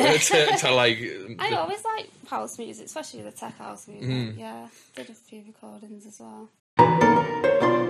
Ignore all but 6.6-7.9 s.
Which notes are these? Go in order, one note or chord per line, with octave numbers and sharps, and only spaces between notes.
B2 D3 E3 F#4 B4 A#5
F#2 D#3 A#3 B3 A4 A#4
A#4
C5 C#5
B1 B2 D4 F4 C6